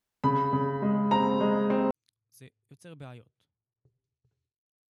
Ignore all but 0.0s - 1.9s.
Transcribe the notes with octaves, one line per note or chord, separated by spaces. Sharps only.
C#3 B5
C#3
G#3
C4 A#5
G#3
C4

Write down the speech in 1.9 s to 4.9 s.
זה יוצר בעיות.